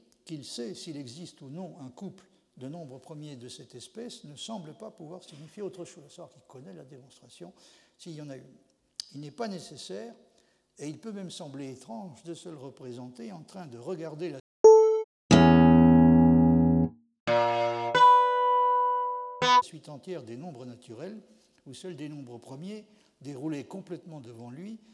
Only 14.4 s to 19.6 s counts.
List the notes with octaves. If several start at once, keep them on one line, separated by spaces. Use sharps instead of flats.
A4
E2 C#4
A#2
B4
B3